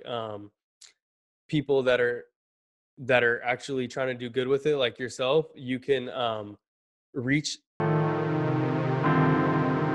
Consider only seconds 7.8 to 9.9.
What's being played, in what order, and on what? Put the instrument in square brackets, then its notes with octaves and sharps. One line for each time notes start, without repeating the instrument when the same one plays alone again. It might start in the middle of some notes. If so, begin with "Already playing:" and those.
Already playing: [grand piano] A2 F3 A3 [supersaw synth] D#3
[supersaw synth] C3
[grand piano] G2 D3 F3 C4